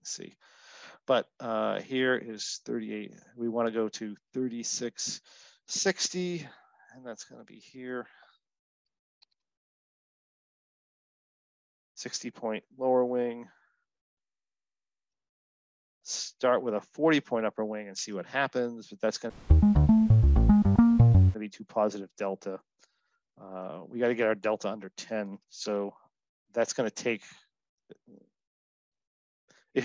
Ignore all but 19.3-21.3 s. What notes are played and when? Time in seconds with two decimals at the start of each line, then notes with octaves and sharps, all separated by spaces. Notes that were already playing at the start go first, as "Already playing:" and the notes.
19.50 D#2
19.62 G#3
19.76 D2
19.89 A3
20.10 A2
20.23 C#2
20.36 A1
20.49 G#3
20.65 G2
20.78 A#3
20.99 A#2
21.14 F#2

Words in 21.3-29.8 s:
to be too positive delta. Uh, we got to get our delta under 10. So that's going to take if